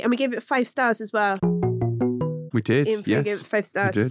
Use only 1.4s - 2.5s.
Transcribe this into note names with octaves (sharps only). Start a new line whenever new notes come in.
F3 G#4
A#2 F#4
A#2 F4
B3 F#4
D#3 B4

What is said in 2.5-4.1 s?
We did. Ian yes. gave it five stars.